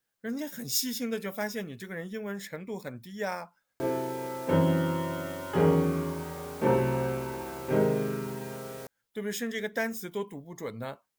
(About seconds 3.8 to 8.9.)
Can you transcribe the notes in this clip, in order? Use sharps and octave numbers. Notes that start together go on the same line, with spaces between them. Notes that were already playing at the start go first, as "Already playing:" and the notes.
Already playing: C3 F#3 C4 E4 A4
F#2 E3 C4
E2 D#3 F#3 C#4 G#4
C2 C3 F#3 A3 C4
C3 D#3 G#3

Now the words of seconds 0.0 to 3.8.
人家很细心的就发现你这个人英文程度很低呀，